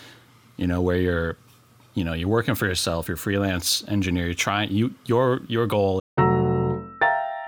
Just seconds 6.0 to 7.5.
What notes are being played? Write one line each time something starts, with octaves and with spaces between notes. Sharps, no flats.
F1 F#3 A#5 E6 A#6
E5 F5 G5 A#5 A6